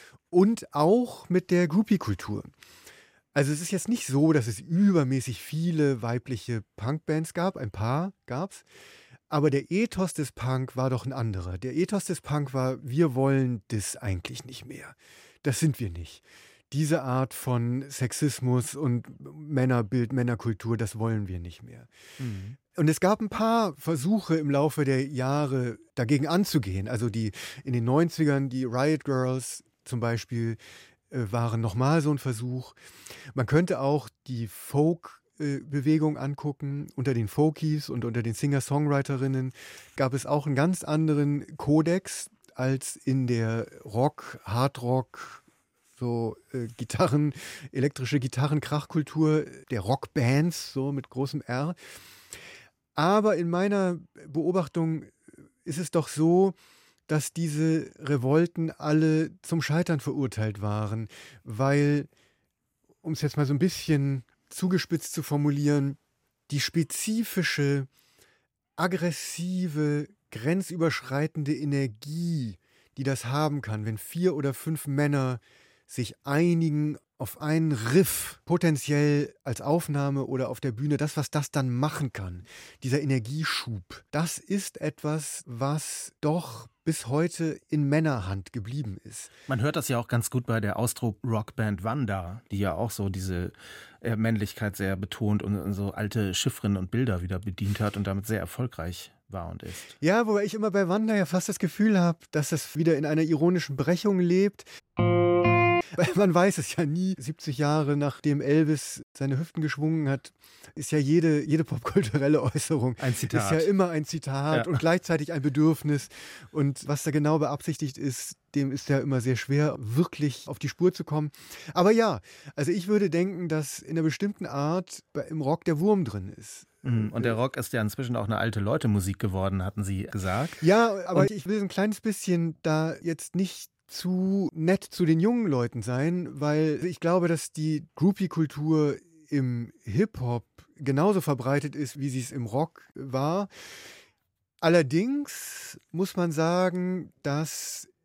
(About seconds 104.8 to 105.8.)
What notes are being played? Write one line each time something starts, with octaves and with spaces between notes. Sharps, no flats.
A2 F3
A2 F4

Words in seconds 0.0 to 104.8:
und auch mit der Groupie-Kultur. Also es ist jetzt nicht so, dass es übermäßig viele weibliche Punkbands gab, ein paar gab's, aber der Ethos des Punk war doch ein anderer. Der Ethos des Punk war, wir wollen das eigentlich nicht mehr. Das sind wir nicht. Diese Art von Sexismus und Männerbild, Männerkultur, das wollen wir nicht mehr. Mhm. Und es gab ein paar Versuche im Laufe der Jahre dagegen anzugehen. Also die in den 90ern, die Riot Girls zum Beispiel, waren nochmal so ein Versuch. Man könnte auch die Folk-Bewegung angucken. Unter den Folkies und unter den Singer-Songwriterinnen gab es auch einen ganz anderen Kodex als in der Rock, Hardrock, so äh, Gitarren, elektrische Gitarrenkrachkultur der Rockbands, so mit großem R. Aber in meiner Beobachtung ist es doch so, dass diese Revolten alle zum Scheitern verurteilt waren, weil, um es jetzt mal so ein bisschen zugespitzt zu formulieren, die spezifische, aggressive, grenzüberschreitende Energie, die das haben kann, wenn vier oder fünf Männer sich einigen auf einen Riff, potenziell als Aufnahme oder auf der Bühne, das, was das dann machen kann, dieser Energieschub, das ist etwas, was doch bis heute in Männerhand geblieben ist. Man hört das ja auch ganz gut bei der Ausdruck Rockband Wanda, die ja auch so diese äh, Männlichkeit sehr betont und so alte Chiffren und Bilder wieder bedient hat und damit sehr erfolgreich war und ist. Ja, wobei ich immer bei Wanda ja fast das Gefühl habe, dass es wieder in einer ironischen Brechung lebt.